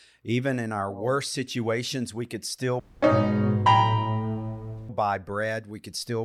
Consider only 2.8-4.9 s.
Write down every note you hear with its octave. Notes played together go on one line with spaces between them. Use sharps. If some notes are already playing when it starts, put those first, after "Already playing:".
G#2 B2 C#4 D#4
A2 G5 A#5 B5